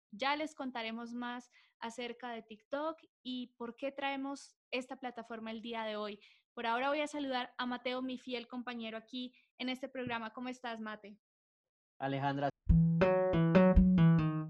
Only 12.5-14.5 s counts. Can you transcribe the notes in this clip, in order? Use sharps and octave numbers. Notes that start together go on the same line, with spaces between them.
E3
F#3
E3
F#3
F#3
E3
D#3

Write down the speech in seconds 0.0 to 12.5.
ya les contaremos más acerca de TikTok y por qué traemos esta plataforma el día de hoy. Por ahora voy a saludar a Mateo, mi fiel compañero aquí en este programa. ¿Cómo estás, Mate? Alejandra,